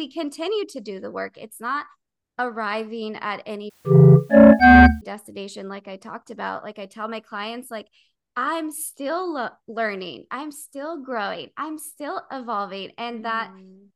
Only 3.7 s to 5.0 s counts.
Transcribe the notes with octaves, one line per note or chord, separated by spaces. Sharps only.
C#3 E3 G4
A3 C#4 C#5 D5
D2 B3 F#5 G6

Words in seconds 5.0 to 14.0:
destination, like I talked about. Like, I tell my clients, like, I'm still lo- learning. I'm still growing. I'm still evolving and that mm.